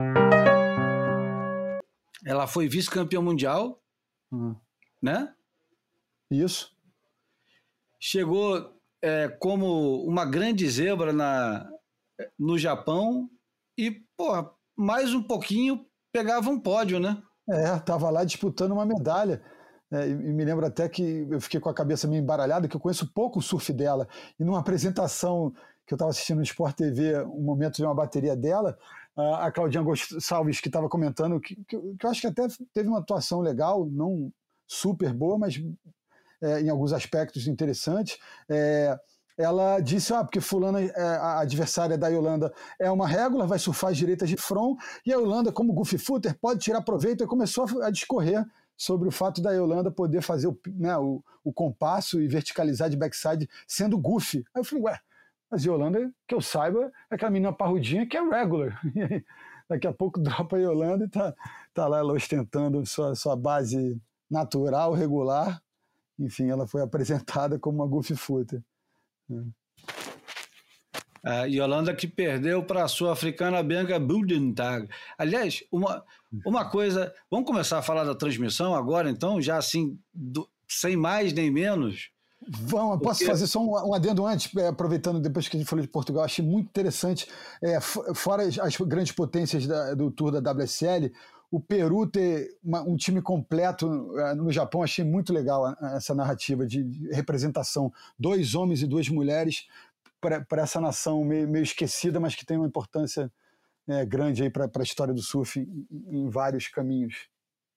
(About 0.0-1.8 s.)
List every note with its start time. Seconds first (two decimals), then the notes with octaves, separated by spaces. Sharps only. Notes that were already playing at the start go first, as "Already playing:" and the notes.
Already playing: C3
0.16 G3 A#4
0.32 D#5
0.46 G3 C#5
0.77 C3
1.07 G3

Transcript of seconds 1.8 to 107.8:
ela foi vice-campeã mundial, hum. né? Isso. Chegou é, como uma grande zebra na, no Japão e, pô, mais um pouquinho pegava um pódio, né? É, tava lá disputando uma medalha. É, e, me lembro até que eu fiquei com a cabeça meio embaralhada, que eu conheço pouco o surf dela. E numa apresentação que eu estava assistindo no Sport TV, um momento de uma bateria dela, a Claudinha Gonçalves, que estava comentando, que, que, eu acho que até teve uma atuação legal, não super boa, mas é, em alguns aspectos interessantes. É, ela disse, ah, porque fulana, é, a adversária da Yolanda é uma régula, vai surfar as direitas de front, e a Yolanda, como goofy footer, pode tirar proveito, e começou a discorrer sobre o fato da Yolanda poder fazer o, né, o, o compasso e verticalizar de backside sendo goofy. Aí eu falei, ué, mas Yolanda, que eu saiba, é aquela menina parrudinha que é regular. Daqui a pouco dropa a Yolanda e tá, tá lá ela ostentando sua, sua base natural, regular, enfim, ela foi apresentada como uma goofy footer. A Yolanda que perdeu para a sul-africana Bianca Budentag. Aliás, uma, uma coisa, vamos começar a falar da transmissão agora, então, já assim, do, sem mais nem menos. Vamos, Porque... posso fazer só um, um adendo antes, é, aproveitando depois que a gente falou de Portugal, achei muito interessante, é, fora as, as, grandes potências da, do Tour da WSL, o Peru ter uma, um time completo uh, no Japão, achei muito legal essa narrativa de, de, representação. Dois homens e duas mulheres para essa nação meio, meio, esquecida, mas que tem uma importância é, grande aí para a história do surf em, em, vários caminhos.